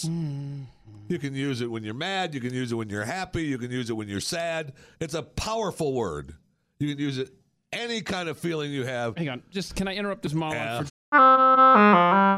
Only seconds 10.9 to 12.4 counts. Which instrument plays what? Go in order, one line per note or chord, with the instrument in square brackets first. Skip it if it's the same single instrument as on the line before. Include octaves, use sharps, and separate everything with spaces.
[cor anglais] D4
C4
C4
C4
G#3
F3
G3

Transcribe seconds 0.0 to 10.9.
You can use it when you're mad. You can use it when you're happy. You can use it when you're sad. It's a powerful word. You can use it any kind of feeling you have. Hang on, just can I interrupt this monologue F.